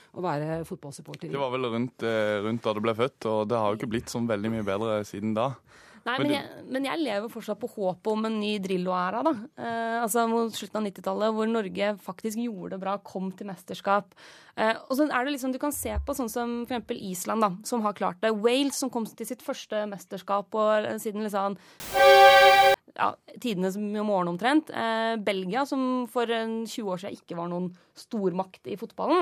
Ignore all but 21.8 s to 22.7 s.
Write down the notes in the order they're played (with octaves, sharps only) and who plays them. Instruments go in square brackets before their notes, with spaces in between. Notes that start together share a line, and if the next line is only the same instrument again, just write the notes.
[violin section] G4 C#5 G5